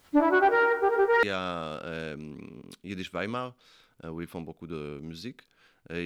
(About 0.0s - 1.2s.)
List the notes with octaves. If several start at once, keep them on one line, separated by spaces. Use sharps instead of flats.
D4
E4
F#4
G4
A#4
G4
A#4
G4
A#4